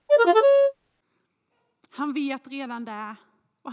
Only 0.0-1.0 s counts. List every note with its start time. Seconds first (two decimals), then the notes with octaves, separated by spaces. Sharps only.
0.09 D5
0.17 A#4
0.25 F4
0.34 A4
0.42 C#5